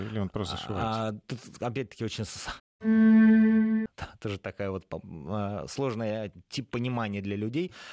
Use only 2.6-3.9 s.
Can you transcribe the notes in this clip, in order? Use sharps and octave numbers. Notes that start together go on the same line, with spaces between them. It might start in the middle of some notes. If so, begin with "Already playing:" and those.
A3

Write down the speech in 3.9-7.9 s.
тоже такая вот а, сложная тип понимания для людей.